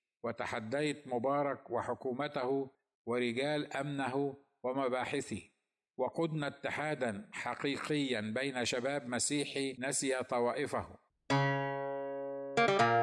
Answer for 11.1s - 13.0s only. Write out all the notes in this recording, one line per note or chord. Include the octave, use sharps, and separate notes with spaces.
C#3 C#4
A#3
G3
A#2 A#3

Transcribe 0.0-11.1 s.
وتحديت مبارك وحكومته ورجال أمنه ومباحثه وقدنا اتحادا حقيقيا بين شباب مسيحي نسي طوائفه